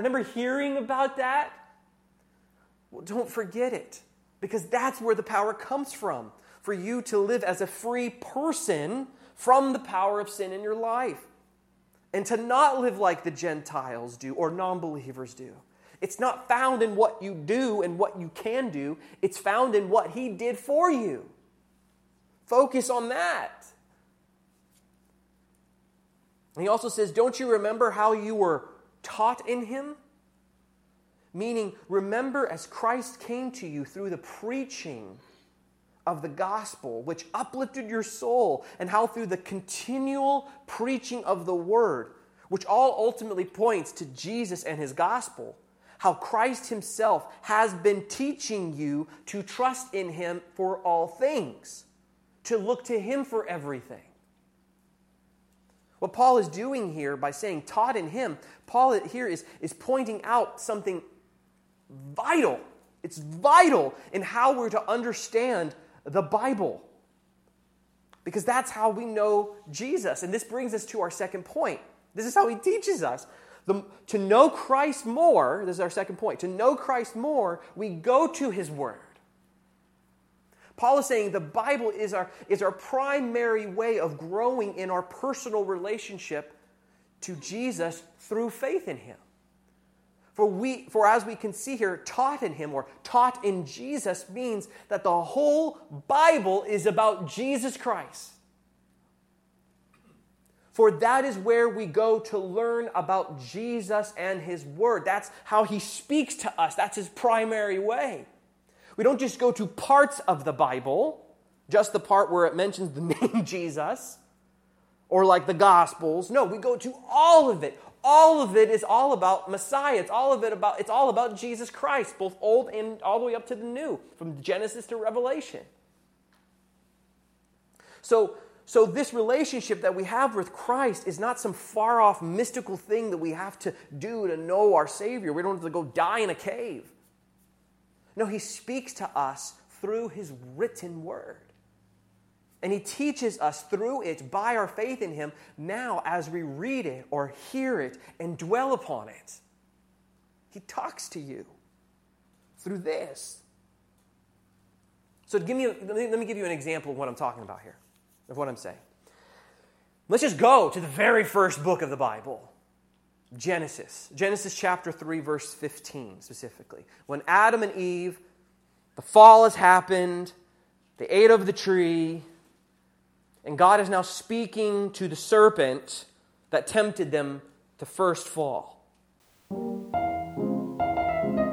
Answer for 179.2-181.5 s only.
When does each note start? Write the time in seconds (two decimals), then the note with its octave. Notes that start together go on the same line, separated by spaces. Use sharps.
179.50 G3 A#3
179.93 E2 F5
180.37 C#3 F3 G#3 C4
180.79 E2 F5
180.97 F5
181.09 E5
181.22 C#3 F3 G#3 C4
181.37 D#5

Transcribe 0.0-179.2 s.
Remember hearing about that? Well, don't forget it because that's where the power comes from for you to live as a free person from the power of sin in your life and to not live like the Gentiles do or non believers do. It's not found in what you do and what you can do, it's found in what He did for you. Focus on that. And he also says, Don't you remember how you were taught in Him? Meaning, remember as Christ came to you through the preaching of the gospel, which uplifted your soul, and how through the continual preaching of the word, which all ultimately points to Jesus and his gospel, how Christ himself has been teaching you to trust in him for all things, to look to him for everything. What Paul is doing here by saying taught in him, Paul here is, is pointing out something vital. It's vital in how we're to understand the Bible. Because that's how we know Jesus. And this brings us to our second point. This is how he teaches us. The, to know Christ more, this is our second point. To know Christ more, we go to his word. Paul is saying the Bible is our, is our primary way of growing in our personal relationship to Jesus through faith in him. For, we, for as we can see here, taught in him or taught in Jesus means that the whole Bible is about Jesus Christ. For that is where we go to learn about Jesus and his word. That's how he speaks to us, that's his primary way. We don't just go to parts of the Bible, just the part where it mentions the name Jesus, or like the Gospels. No, we go to all of it. All of it is all about Messiah. It's all of it about it's all about Jesus Christ, both old and all the way up to the new, from Genesis to Revelation. So so, this relationship that we have with Christ is not some far off mystical thing that we have to do to know our Savior. We don't have to go die in a cave. No, He speaks to us through His written word. And He teaches us through it by our faith in Him now as we read it or hear it and dwell upon it. He talks to you through this. So, give me, let me give you an example of what I'm talking about here of what I'm saying. Let's just go to the very first book of the Bible Genesis. Genesis chapter 3, verse 15 specifically. When Adam and Eve, the fall has happened, they ate of the tree, and God is now speaking to the serpent that tempted them to first fall.